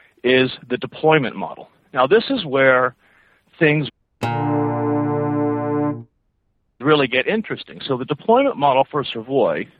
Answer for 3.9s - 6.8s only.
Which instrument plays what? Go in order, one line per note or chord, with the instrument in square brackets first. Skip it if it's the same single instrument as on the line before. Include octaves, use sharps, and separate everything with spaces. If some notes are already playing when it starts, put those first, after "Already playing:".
[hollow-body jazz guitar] A#2 [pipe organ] D3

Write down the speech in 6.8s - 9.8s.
really get interesting. So the deployment model for Servoy